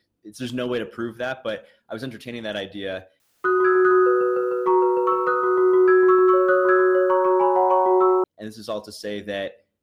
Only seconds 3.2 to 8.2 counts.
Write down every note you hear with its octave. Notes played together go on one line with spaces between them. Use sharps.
F#4 D#6 F#6
F#4 E6 G#6
F#4
D#6 F#6
F#4
B4
B4
B4
B4
F#4 A#5 C#6
B4
B4
C#6 E6
B4
B4 D#6 F#6
F#4
F#4
F#4
F#4 E6 G#6
F#4
C#6 E6
F#4
C#6 E6
C#5
C#5 D#6 F#6
F#4 E6 G#6
F#4
C#5
C#5 A#5 C#6
F#4 A#5 C#6
C#5 G#5 B5
C#5 F#5 A#5
C#5 A#5 C#6
F#4
F#4 C#6 E6